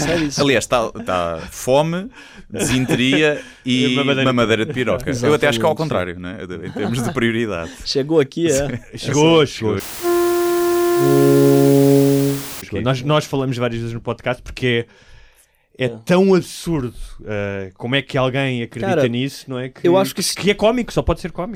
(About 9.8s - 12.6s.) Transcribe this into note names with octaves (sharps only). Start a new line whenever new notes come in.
F4
C#3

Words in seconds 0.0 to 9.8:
sério. Aliás, está, está fome, desinteria e mamadeira, mamadeira de piroca. Exatamente, Eu até acho que é ao contrário, né? em termos de prioridade. Chegou aqui, é. chegou, chegou, chegou.